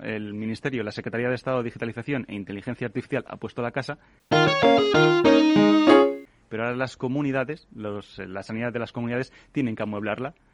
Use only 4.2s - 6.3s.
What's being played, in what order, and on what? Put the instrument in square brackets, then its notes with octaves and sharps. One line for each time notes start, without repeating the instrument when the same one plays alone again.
[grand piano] D#3 [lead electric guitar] F4
[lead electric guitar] C#5
[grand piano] A#3 C#4 [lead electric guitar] F5
[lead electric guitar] G#4
[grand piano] D#3 [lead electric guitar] F4
[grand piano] A#3 C#4 [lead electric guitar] D#4
[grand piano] G#3
C#4 F4 G#4 C#5